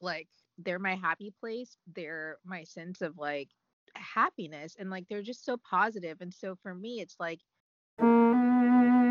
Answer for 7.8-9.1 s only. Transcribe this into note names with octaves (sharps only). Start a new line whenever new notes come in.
A#3
B3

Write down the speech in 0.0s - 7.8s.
Like they're my happy place. They're my sense of like happiness. And like they're just so positive. And so for me it's like